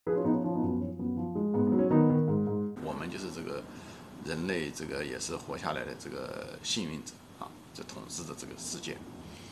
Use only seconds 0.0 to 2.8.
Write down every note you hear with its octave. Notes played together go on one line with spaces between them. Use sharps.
F3 G#4 B4
C#4 F4
F3 B3 D#4
C#4
F3 C#4
B3 D#4
F#2
B3
F3 C#4
F#2 B3
F3
G#3
G#2 B3
B3
F#3
C#4
D#3 B3 D#4
D#3
G#2
G#2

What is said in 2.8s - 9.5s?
我们就是这个人类，这个也是活下来的这个幸运者啊，这统治着这个世界。